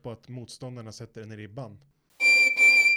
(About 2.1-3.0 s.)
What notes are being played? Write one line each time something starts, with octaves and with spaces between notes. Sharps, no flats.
D7
D7